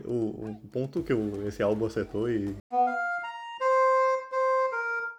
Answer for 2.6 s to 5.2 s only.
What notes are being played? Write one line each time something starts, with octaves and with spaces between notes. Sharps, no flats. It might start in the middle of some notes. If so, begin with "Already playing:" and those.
B3
F5
A#5
C5
C5
A#4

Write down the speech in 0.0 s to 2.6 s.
O, o ponto que o- esse álbum acertou e